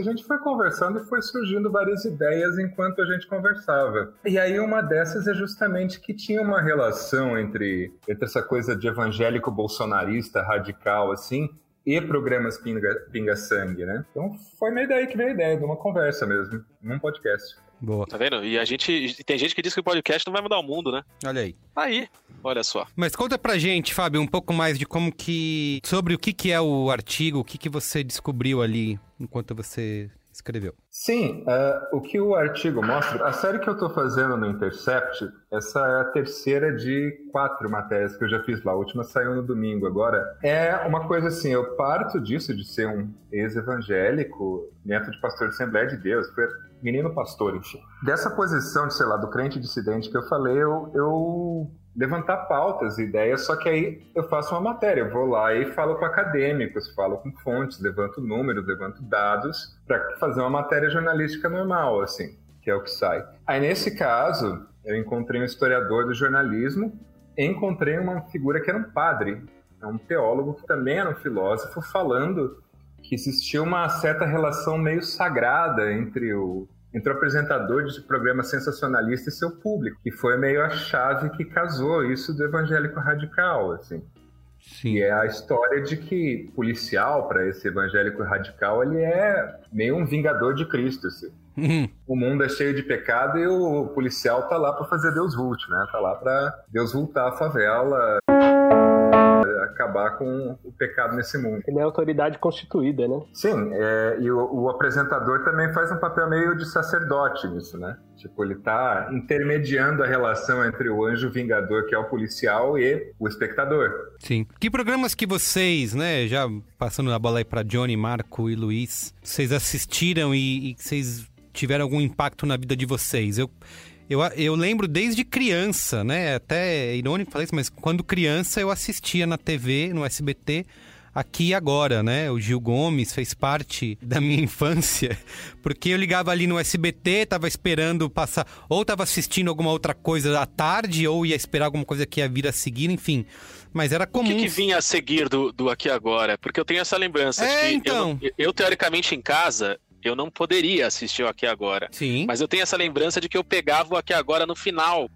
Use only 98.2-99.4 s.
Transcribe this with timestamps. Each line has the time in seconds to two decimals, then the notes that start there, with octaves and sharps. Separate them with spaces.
98.28 C#4
98.71 A3
99.13 A3